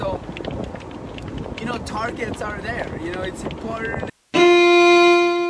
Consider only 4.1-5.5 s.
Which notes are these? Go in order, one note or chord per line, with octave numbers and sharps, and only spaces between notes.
F4